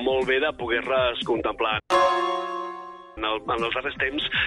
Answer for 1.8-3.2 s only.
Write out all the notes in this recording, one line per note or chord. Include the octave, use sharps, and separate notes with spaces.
F#3 F4 C#5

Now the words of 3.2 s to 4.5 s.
En, el, en els darrers temps